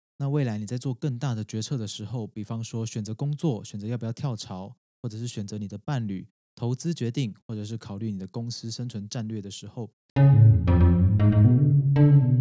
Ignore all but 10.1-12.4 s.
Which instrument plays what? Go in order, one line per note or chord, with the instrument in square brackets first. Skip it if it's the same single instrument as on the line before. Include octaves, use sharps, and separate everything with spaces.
[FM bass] C#3
A2
F2
F2
F2
F#2
G#2
G#2
G#2
B2
D3
C#3
D3
C#3
B2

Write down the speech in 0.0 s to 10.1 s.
那未来你在做更大的决策的时候，比方说选择工作、选择要不要跳槽，或者是选择你的伴侣。投资决定，或者是考虑你的公司生存战略的时候，